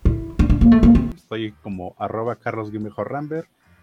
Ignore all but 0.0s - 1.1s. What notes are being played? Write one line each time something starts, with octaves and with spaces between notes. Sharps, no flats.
E4
D4
D4
A#3
A3
A#3
C4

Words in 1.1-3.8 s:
Estoy como arroba carlos-rambert.